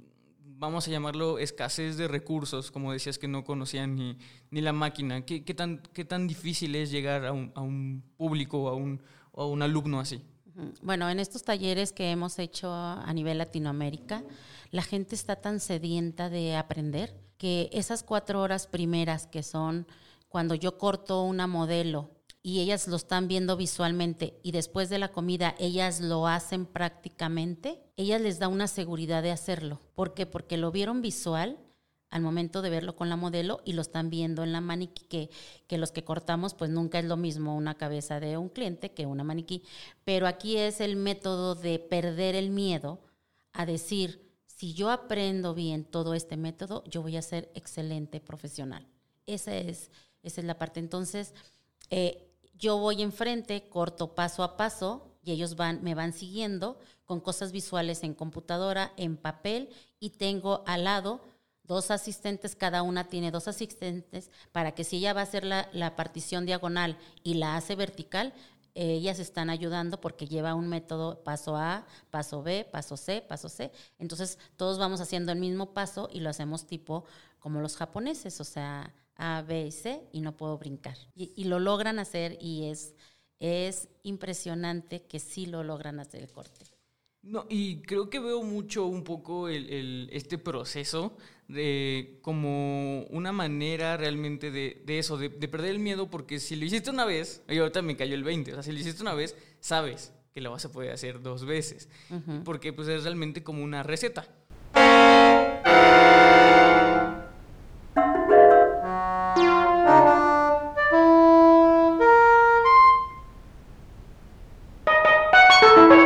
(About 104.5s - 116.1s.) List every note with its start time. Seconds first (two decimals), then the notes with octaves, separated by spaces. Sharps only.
104.76 A#3 C4 C#4
105.66 G#2 E3 F3 F5 F#5
107.96 D4 E5 F#5 C6 E6
108.15 E4 F#4
108.29 F#4 G#4 B4 D5 D#5 F5
108.50 F#4 C#5 F5 E6
108.81 F#3
109.36 F4
109.85 C#3 D4 D#4
110.05 D4
110.77 D5
110.92 E4
112.00 A#4
112.65 C6
114.87 D#5
115.05 D#5
115.33 F#5
115.50 C#6
115.62 A4
115.77 E4
115.90 C#5